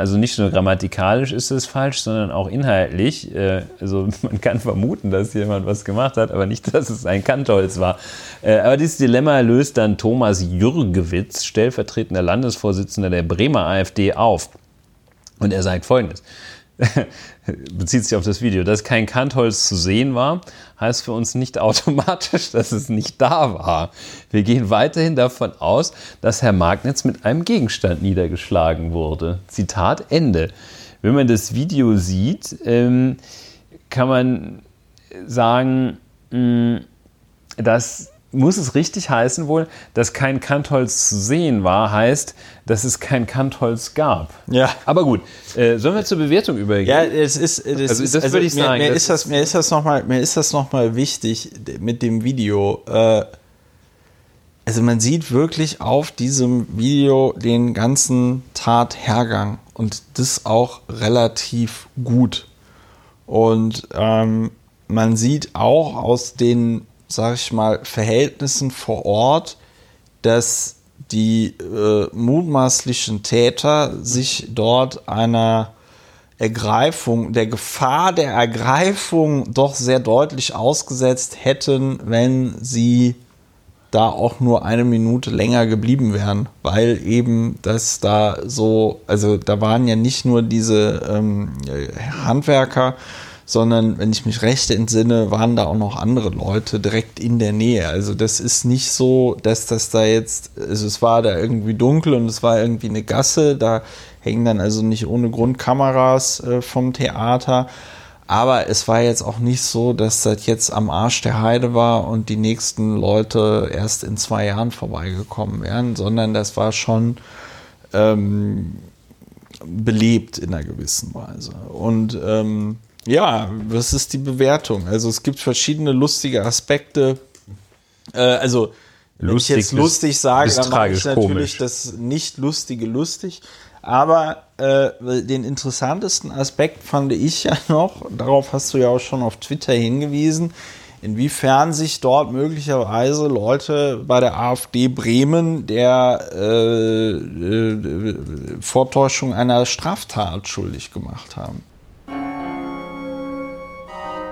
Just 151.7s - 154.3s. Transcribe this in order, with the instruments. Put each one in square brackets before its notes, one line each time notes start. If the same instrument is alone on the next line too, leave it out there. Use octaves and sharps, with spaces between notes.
[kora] D3 A3 C4 [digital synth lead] C#4 [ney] F5 [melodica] C#6
[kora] F3 G#3 [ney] C5
[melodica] F#3 D#5 B5 [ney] G5 [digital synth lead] A#5
[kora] D#4 [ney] C5